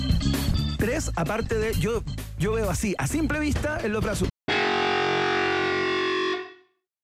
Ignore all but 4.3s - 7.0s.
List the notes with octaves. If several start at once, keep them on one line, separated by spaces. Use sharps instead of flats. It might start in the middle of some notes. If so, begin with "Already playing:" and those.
F#4 G#4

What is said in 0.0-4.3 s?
Tres, aparte de. Yo, yo veo así, a simple vista, en los brazos.